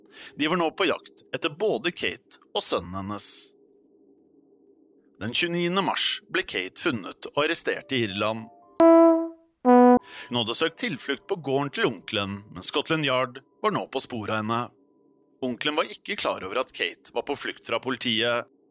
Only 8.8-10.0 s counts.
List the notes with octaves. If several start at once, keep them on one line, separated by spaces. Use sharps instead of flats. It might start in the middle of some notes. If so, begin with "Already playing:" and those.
Already playing: E4
B3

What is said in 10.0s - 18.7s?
Hun hadde søkt tilflukt på gården til onkelen, men Scotland Yard var nå på sporet av henne. Onkelen var ikke klar over at Kate var på flukt fra politiet,